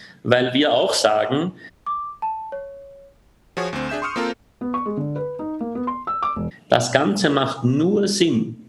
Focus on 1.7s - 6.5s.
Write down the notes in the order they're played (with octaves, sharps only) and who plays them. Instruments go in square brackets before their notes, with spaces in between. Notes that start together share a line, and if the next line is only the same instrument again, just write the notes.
[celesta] D6
A5
C#5
[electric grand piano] F3 F4 F#4 G#4 C#5
D2 C4
D4 G#4 E5 G6 E7
C6 C#6 D#6 F6 C#7
A#3 C4 F4 A4 A#4 C5
[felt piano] B3
C#6
G#3
D3
B4
D#4
A#3
B3
C6
E6
D6
E1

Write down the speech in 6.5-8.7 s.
das Ganze macht nur Sinn.